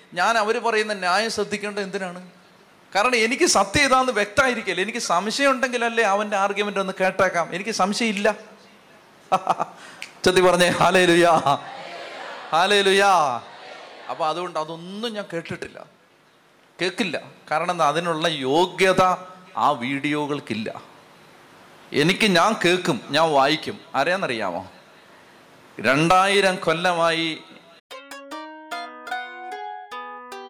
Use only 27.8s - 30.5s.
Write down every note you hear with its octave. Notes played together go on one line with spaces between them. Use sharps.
C#4 C5
C#5
D#4 D5
B3 F5
F5
F4 F#5
G#4
B3
G4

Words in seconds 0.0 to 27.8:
ഞാൻ അവർ പറയുന്ന ന്യായം ശ്രദ്ധിക്കേണ്ടത് എന്തിനാണ്? കാരണം എനിക്ക് സത്യം ഇതാന്ന് വ്യക്തമായിരിക്കില്ല? എനിക്ക് സംശയം ഉണ്ടെങ്കിലല്ലേ അവന്റെ ആർഗ്യുമെന്റ് ഒന്ന് കേട്ടേക്കാം. എനിക്ക് സംശയമില്ല. ചെത്തി പറഞ്ഞേ ഹാലേ ലുയാ ഹാലേ ലുയാ അപ്പോൾ അതുകൊണ്ട് അതൊന്നും ഞാൻ കേട്ടിട്ടില്ല. കേൾക്കില്ല കാരണം എന്താ? അതിനുള്ള യോഗ്യത ആ വീഡിയോകൾക്കില്ല. എനിക്ക് ഞാൻ കേൾക്കും ഞാൻ വായിക്കും. ആരെയാണെന്നറിയാമോ? രണ്ടായിരം കൊല്ലമായി